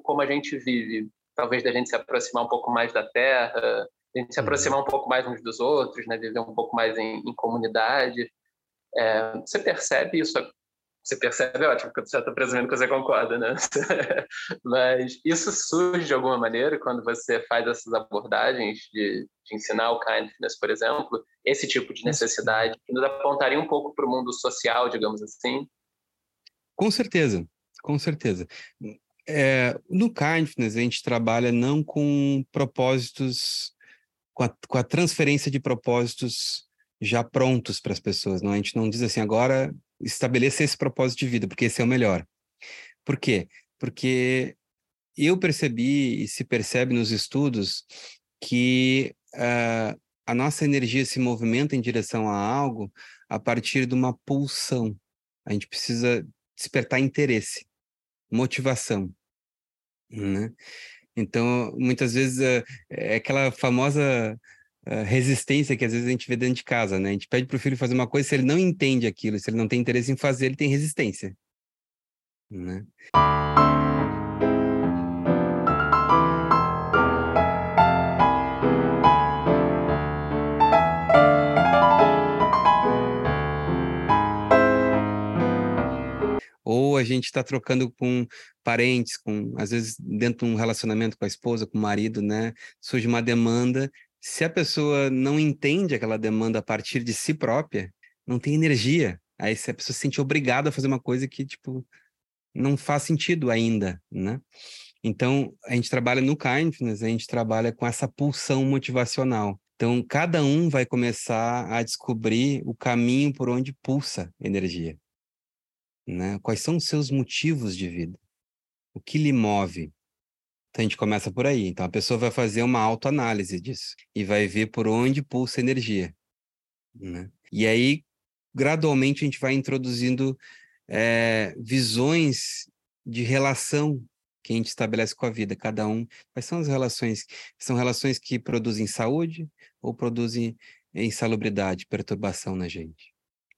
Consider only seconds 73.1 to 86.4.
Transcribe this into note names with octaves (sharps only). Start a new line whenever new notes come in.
D2 B5 D6
D3 A3 C4 C6 E6
G#2
G#3 C4 E4
F2
C3 F3 B3 D4
D2 E6
F6
C6 E6
C3 E3 B5 D6
E1 C6 E6
E2 C3 E3 G#3 D6 F6
F1 E5 G#5
F2 C3 F5 A5
C2 G#5 B5
C3 E3 G#3 B3
D2 G#5 B5
C3 F3 A3 D4
D2
D3 A3
A5
E2 E5 G#5
E5
D3 A3 D5 F5
F2 F5
G#5
D5 F5
B5
A5
D3 G#3 E5 G#5
B1 B5
C6
G#5 B5
B2 G#3 B3
D2
C3 F3
G#2 G#5 B5
G#3 C4 E4 C5 E5
G#2
F3 B3
C2
C3 G#3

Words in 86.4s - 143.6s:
Ou a gente está trocando com parentes, com às vezes dentro de um relacionamento com a esposa, com o marido, né? Surge uma demanda. Se a pessoa não entende aquela demanda a partir de si própria, não tem energia. Aí a pessoa se sente obrigada a fazer uma coisa que tipo não faz sentido ainda, né? Então, a gente trabalha no kindness, a gente trabalha com essa pulsão motivacional. Então, cada um vai começar a descobrir o caminho por onde pulsa energia. Né? Quais são os seus motivos de vida? O que lhe move? Então, a gente começa por aí. Então, a pessoa vai fazer uma autoanálise disso e vai ver por onde pulsa energia. Né? E aí, gradualmente, a gente vai introduzindo é, visões de relação que a gente estabelece com a vida, cada um. Quais são as relações? São relações que produzem saúde ou produzem insalubridade, perturbação na gente?